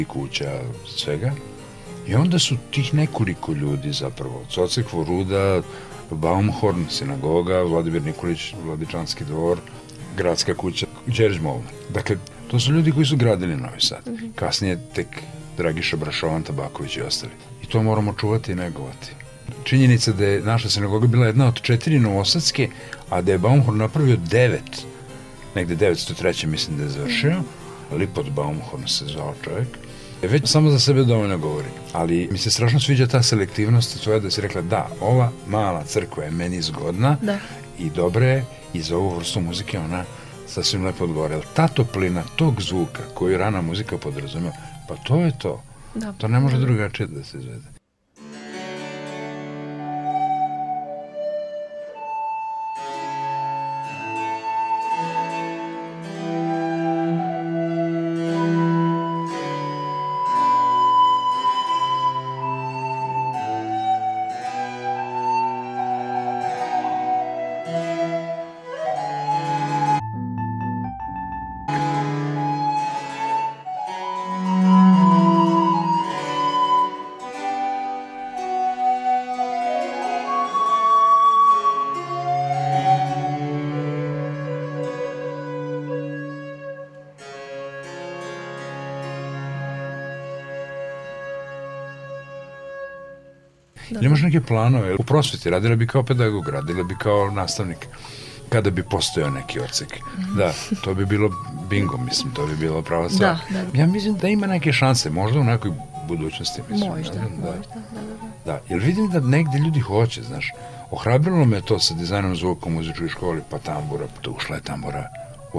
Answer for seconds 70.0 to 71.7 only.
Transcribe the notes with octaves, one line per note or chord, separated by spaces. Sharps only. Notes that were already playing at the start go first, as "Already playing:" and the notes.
Already playing: A2 A5
F#3 B3
A2 A5
F#3 B3 A5
B1 G5
A5
B2 F#3 C#4
A5
B1 A5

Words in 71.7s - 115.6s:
Da. Ili imaš neke planove? U prosveti radila bi kao pedagog, radila bi kao nastavnik kada bi postojao neki odsek. Mm. Da, to bi bilo bingo, mislim, to bi bilo prava stvar. Da, da, da. Ja mislim da ima neke šanse, možda u nekoj budućnosti, mislim. Možda, da, da, možda, da, da, da. Da, jer vidim da negde ljudi hoće, znaš. Ohrabrilo me to sa dizajnom zvuka u muzičkoj školi, pa tambura, pa ušla je tambura u